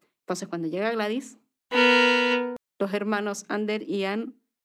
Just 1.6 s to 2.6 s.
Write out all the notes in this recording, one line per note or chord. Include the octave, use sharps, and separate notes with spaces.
B3 A#4